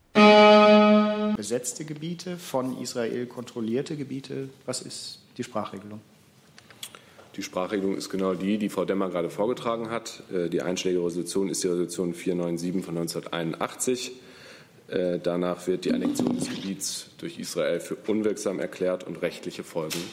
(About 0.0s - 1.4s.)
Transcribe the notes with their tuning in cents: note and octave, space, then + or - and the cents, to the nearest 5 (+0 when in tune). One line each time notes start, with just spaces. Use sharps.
G#3 +25
G#3 +40